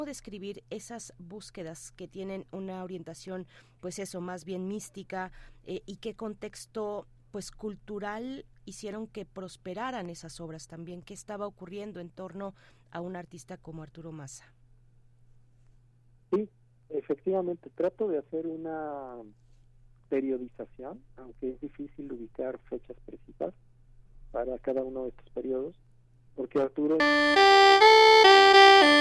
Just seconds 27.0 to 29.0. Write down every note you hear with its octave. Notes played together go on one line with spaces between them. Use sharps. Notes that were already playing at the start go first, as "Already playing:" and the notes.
Already playing: D4
G4
A4
G4
G4
D4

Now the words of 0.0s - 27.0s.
describir esas búsquedas que tienen una orientación, pues eso, más bien mística, eh, y qué contexto pues cultural hicieron que prosperaran esas obras también, qué estaba ocurriendo en torno a un artista como Arturo Massa. Sí, efectivamente, trato de hacer una periodización, aunque es difícil ubicar fechas precisas para cada uno de estos periodos, porque Arturo